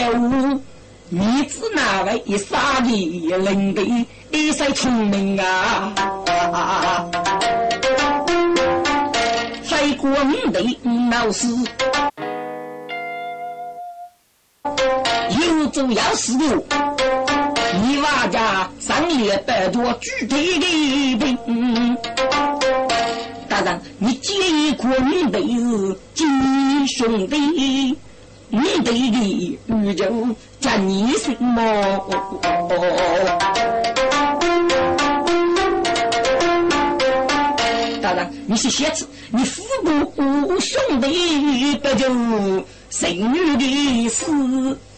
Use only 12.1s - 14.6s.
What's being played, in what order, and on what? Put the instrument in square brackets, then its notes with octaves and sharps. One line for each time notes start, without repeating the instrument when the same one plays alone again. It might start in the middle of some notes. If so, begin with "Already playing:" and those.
[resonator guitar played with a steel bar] D#3 G#3 B3
[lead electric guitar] F5